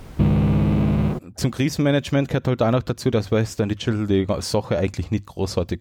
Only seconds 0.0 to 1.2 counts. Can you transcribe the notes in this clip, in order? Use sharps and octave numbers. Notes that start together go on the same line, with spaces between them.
C#2 G#2 D#3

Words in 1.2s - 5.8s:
zum Krisenmanagement gehört halt auch noch dazu, dass Western Digital die Sache eigentlich nicht großartig